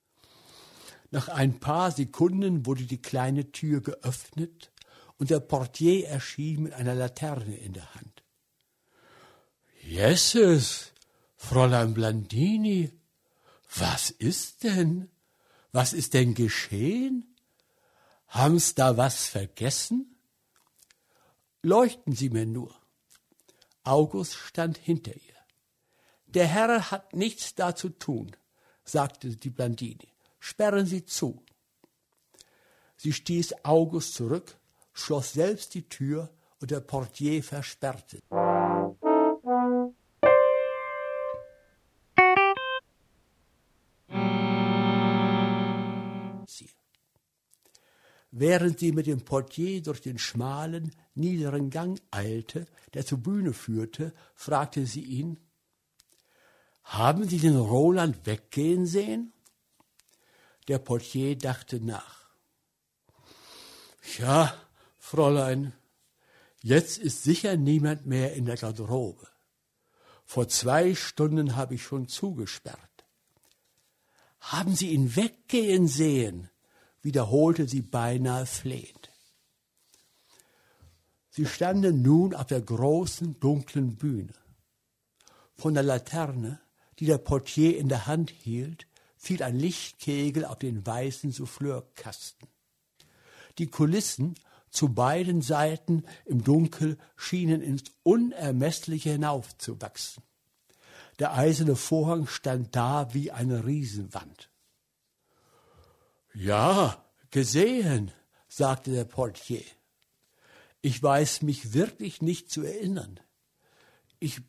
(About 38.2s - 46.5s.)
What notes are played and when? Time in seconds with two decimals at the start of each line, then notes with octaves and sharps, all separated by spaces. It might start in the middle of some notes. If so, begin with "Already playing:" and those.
38.32 G2 F3
39.03 C#4 D#4 E4 A4
39.46 B3
40.23 C5 D5
42.18 F#4
42.37 G4
42.57 C5
44.11 A#2 F#3 G3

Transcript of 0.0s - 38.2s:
Nach ein paar Sekunden wurde die kleine Tür geöffnet und der Portier erschien mit einer Laterne in der Hand. Jesses, Fräulein Blandini, was ist denn? Was ist denn geschehen? Haben's da was vergessen? Leuchten Sie mir nur. August stand hinter ihr. Der Herr hat nichts da zu tun, sagte die Blandini. Sperren Sie zu. Sie stieß August zurück, schloss selbst die Tür und der Portier versperrte